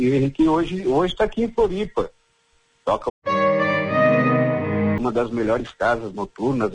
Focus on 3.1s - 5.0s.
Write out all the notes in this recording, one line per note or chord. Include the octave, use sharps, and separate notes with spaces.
G2 D#3 G3 C#5
D5
C3 D#3 G#3 B3 D#5
G2 D#3 G#3